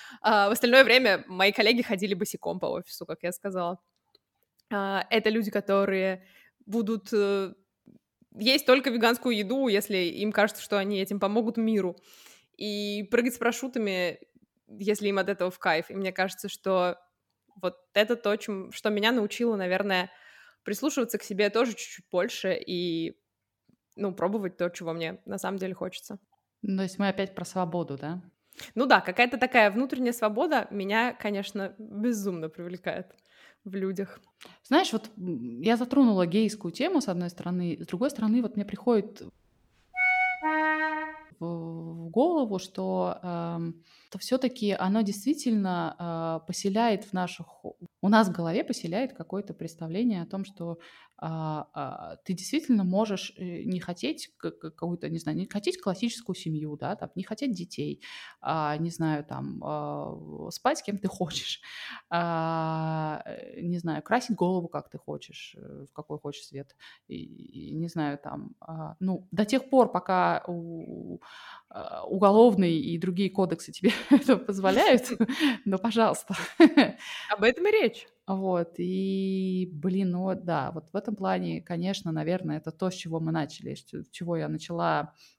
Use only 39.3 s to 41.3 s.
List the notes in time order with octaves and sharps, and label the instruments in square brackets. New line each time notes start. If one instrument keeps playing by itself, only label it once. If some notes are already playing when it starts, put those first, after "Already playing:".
[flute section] F#5
D#4